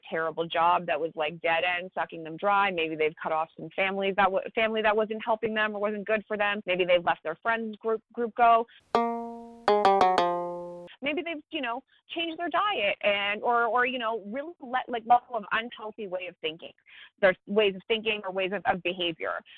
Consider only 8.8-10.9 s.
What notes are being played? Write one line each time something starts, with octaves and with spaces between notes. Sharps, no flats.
A#3
G#3
G3
F#3
F3